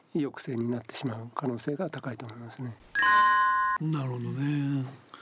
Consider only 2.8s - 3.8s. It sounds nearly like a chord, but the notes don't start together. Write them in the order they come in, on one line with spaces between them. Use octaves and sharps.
G#6 A#6 C6 F#6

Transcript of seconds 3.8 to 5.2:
なるほどね。